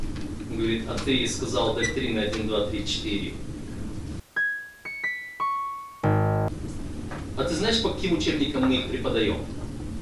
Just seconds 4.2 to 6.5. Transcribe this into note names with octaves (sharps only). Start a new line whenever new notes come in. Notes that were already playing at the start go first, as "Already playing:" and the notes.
G#6
C#7
B6
C#6
G#1